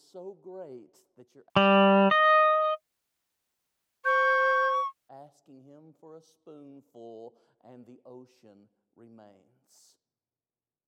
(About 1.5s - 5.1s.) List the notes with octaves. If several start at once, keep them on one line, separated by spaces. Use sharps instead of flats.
G3
D#5
C5 C#6 G6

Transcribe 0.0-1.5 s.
so great that you're